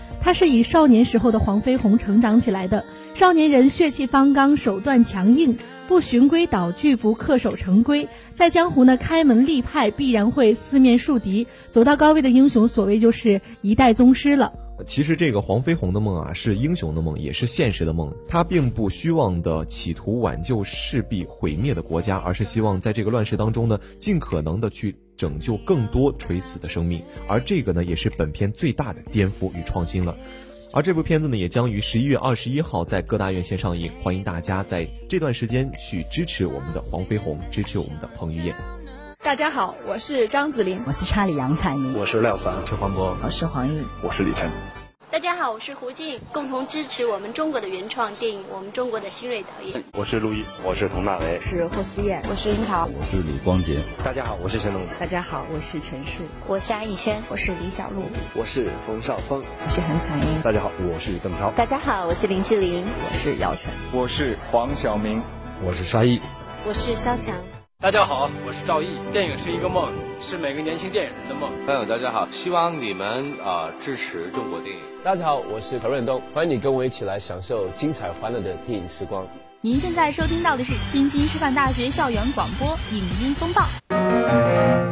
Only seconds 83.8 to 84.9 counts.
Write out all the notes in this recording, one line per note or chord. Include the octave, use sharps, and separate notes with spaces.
F#3 D#5
A#3 D#5
A#2 D5
F3
D#5
A#2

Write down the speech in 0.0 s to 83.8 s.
它是以少年时候的黄飞鸿成长起来的，少年人血气方刚，手段强硬，不循规蹈矩，不恪守成规，在江湖呢开门立派，必然会四面树敌，走到高位的英雄，所谓就是一代宗师了。其实这个黄飞鸿的梦啊，是英雄的梦，也是现实的梦。他并不虚妄的企图挽救势必毁灭的国家，而是希望在这个乱世当中呢，尽可能的去拯救更多垂死的生命。而这个呢，也是本片最大的颠覆与创新了。而这部片子呢，也将于十一月二十一号在各大院线上映，欢迎大家在这段时间去支持我们的黄飞鸿，支持我们的彭于晏。大家好，我是张子琳，我是查理杨采妮，我是廖凡，我是黄渤，我是黄奕，我是李晨。大家好，我是胡静，共同支持我们中国的原创电影，我们中国的新锐导演。我是陆毅，我是佟大为，是霍思燕，我是樱桃，我是李光洁。大家好，我是陈龙。大家好，我是陈数，我是安以轩，我是李小璐，我是冯绍峰，我是韩彩英。大家好，我是邓超。大家好，我是林志玲，我是姚晨，我是黄晓明，我是沙溢，我是肖强。大家好，我是赵毅。电影是一个梦，是每个年轻电影人的梦。朋友，大家好，希望你们啊、呃、支持中国电影。大家好，我是何润东，欢迎你跟我一起来享受精彩欢乐的电影时光。您现在收听到的是天津师范大学校园广播《影音风暴》，